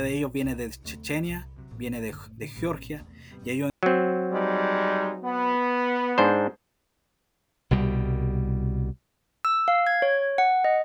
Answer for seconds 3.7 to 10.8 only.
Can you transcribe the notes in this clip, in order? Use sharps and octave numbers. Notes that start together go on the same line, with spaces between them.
F#3 C4
G3 G#3 D#4
B3
G#2 D4 C5
C2 B2 G3
E6
F5
G#6
C#5
F#5
D#5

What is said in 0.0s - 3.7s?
de ellos viene de Chechenia, viene de, de Georgia, y ellos